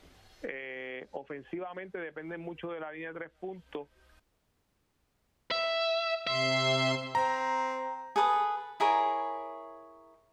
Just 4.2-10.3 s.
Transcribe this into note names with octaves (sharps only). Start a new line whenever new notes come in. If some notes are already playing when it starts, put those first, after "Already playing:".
E5
C3 E5 C6
C4 A#5
G#4 A4 B4 D#6
E4 G#4 A#4 C#5